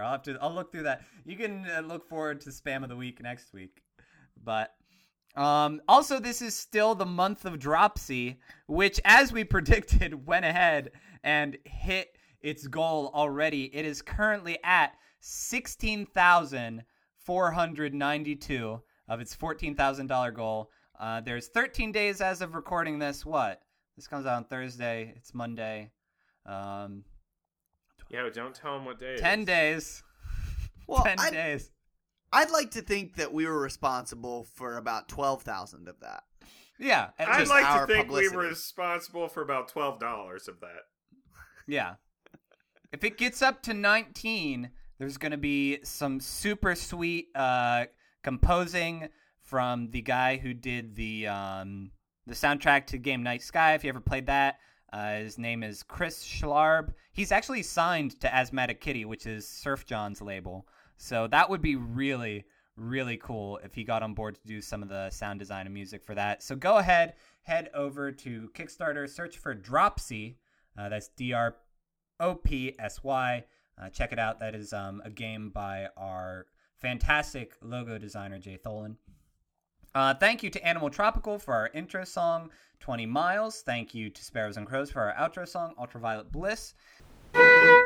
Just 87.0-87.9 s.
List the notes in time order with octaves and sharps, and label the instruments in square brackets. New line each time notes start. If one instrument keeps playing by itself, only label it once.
[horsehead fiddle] B4